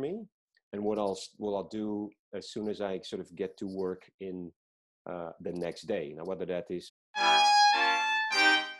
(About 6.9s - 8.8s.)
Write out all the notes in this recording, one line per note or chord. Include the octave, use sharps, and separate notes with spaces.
G3 B3 E4 G4 G#5
A#3 C#4 F4 A5
G#3 C4 D#4 G4 G5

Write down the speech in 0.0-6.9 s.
me, and what else will I'll do as soon as I sort of get to work in uh, the next day. Now, whether that is